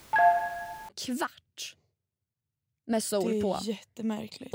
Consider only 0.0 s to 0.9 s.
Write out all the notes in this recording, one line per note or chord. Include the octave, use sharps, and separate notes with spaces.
F5 A5 G#6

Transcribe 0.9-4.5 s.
kvart med sol det är på jättemärkligt.